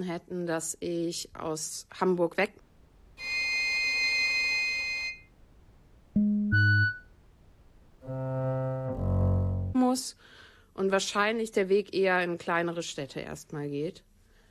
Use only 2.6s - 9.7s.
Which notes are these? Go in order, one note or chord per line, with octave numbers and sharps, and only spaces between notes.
C7 D#7
G#3
G#2 F#6
C3
F#1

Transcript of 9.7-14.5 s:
muss und wahrscheinlich der Weg eher in kleinere Städte erstmal geht.